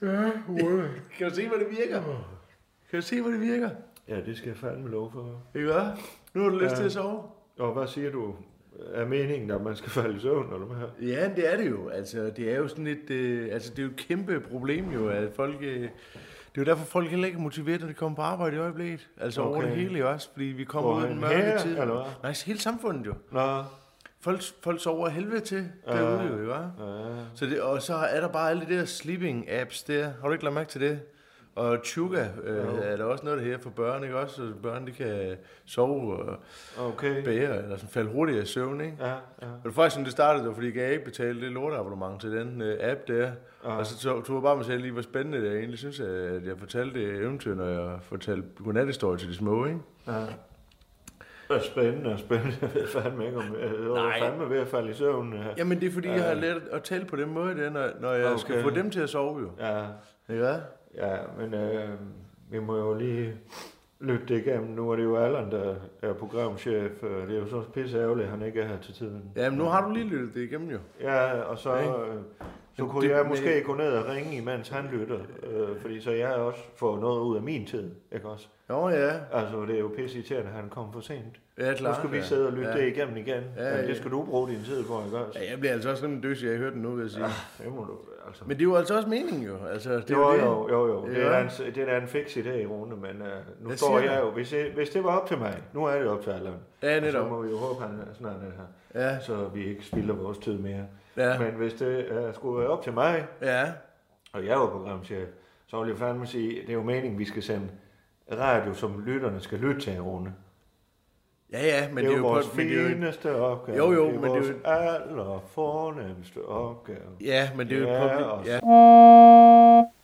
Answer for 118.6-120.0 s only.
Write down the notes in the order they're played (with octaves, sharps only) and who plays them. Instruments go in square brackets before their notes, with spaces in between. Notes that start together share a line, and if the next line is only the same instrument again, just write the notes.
[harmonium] A#3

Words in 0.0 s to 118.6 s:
Ja, kan du se, hvor det virker? Kan du se, hvor det virker? Ja, det skal jeg fandme lov for. Ikke hvad? Nu har du lyst Ja. til at sove. Og hvad siger du? Er meningen, at man skal falde i søvn, eller hvad? Ja, det er det jo. Altså, det er jo sådan et, øh, altså, det er jo et kæmpe problem jo, at folk, øh, det er jo derfor, folk heller ikke er motiveret, når de kommer på arbejde i øjeblikket. Altså okay. over det hele jo også, fordi vi kommer ud i den mørke her, tid. eller hvad? Nej, hele samfundet jo. Nå, Folk, folk sover helvede til derude jo, ikke ja. Så det, og så er der bare alle de der sleeping apps der. Har du ikke lagt mærke til det? Og Chuga øh, er der også noget der her for børn, ikke også? Så børn de kan sove og Okay. bære, eller sådan falde hurtigere i søvn, ikke? Ja, ja. Og det var faktisk sådan, det startede, det var, fordi jeg ikke betale det lorteabonnement til den øh, app der. Ja. Og så tog, tog jeg bare mig selv lige, hvor spændende det er. Jeg egentlig synes, at jeg fortalte det eventyr, når jeg fortalte godnathistorie til de små, ikke? ja. Det er spændende, spændende. Jeg ved fandme ikke, om jeg er fandme ved at falde i søvn. Ja, Jamen det er fordi, jeg har lært at tale på den måde, der, når, når jeg okay. skal få dem til at sove jo. ja, Ikke hvad? Ja men øh, vi må jo lige lytte det igennem. Nu er det jo Allan, der er programchef. Det er jo så pisse ærgerligt, at han ikke er her til tiden. Jamen nu har du lige lyttet det igennem jo. Ja, og så, øh, så kunne det- jeg måske gå ned og ringe, imens han lytter. Øh, fordi så jeg også fået noget ud af min tid, ikke også? Jo, ja. Altså, det er jo pisse irriterende, at han kom for sent. Ja, Nu klart. skal vi ja. sidde og lytte ja. det igennem igen. Ja, Ja, ja. Det skal du bruge din tid på, ikke også? Ja, jeg bliver altså også sådan en døs, jeg har hørt den nu, vil jeg sige. Det må du, altså. Men det er jo altså også meningen jo. Altså, det er Jo, jo, jo, jo, jo. Det Ja. er, en, det er da en fix idé, Rune, men uh, nu Hvad står jeg jo, hvis, jeg, hvis det var op til mig, nu er det op til Allan, Ja, og så netop. må vi jo håbe, han er snart det her, Ja, så vi ikke spilder vores tid mere. Ja, Men hvis det uh, skulle være op til mig, ja. og jeg var programchef, så vil jeg fandme sige, det er jo meningen, vi skal sende radio, som lytterne skal lytte til, Rune. Ja, ja, men det er jo vores på- det er jo- fineste opgave. Jo, jo, det er men det er vores jo- aller fornemmeste opgave. Ja, men det er jo ja, at ja.